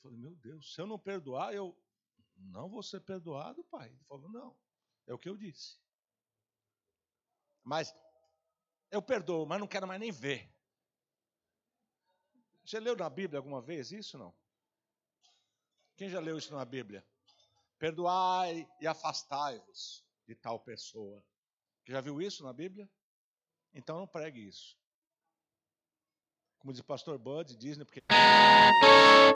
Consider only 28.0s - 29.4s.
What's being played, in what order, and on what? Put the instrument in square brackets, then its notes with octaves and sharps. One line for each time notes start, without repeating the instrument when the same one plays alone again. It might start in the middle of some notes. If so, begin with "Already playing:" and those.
[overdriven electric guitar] G#3 B3 [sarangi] A#5
[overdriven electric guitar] C#4 D#4 [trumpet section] A4 C#5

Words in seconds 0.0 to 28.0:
falei, meu Deus, se eu não perdoar, eu não vou ser perdoado, pai. Ele falou, não, é o que eu disse. Mas eu perdoo, mas não quero mais nem ver. Você leu na Bíblia alguma vez isso não? Quem já leu isso na Bíblia? Perdoai e afastai-vos de tal pessoa. Já viu isso na Bíblia? Então não pregue isso. Como diz o pastor Bud, diz, né, porque